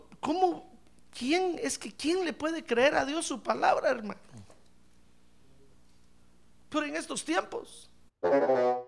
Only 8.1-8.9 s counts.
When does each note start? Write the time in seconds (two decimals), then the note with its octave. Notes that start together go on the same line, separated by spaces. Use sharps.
8.23 F2
8.31 C#3
8.39 E2
8.47 C3
8.55 B2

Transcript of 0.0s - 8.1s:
cómo, quién es que quién le puede creer a Dios su palabra, hermano? Pero en estos tiempos,